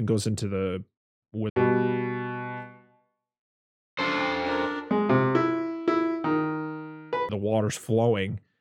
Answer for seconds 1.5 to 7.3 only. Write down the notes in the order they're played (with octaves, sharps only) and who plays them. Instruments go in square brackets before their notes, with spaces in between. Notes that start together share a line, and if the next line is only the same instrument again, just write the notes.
[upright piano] B2 G3
[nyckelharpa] D4 [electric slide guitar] A4 C5
[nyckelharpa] D4 A#4
[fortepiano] G#3
C3
E4
E4
D#3
B4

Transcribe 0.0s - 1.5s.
and goes into the where